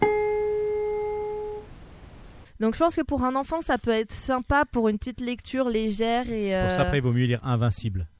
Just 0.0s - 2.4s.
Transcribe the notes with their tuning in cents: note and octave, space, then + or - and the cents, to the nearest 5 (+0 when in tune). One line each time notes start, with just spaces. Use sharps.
G#4 +25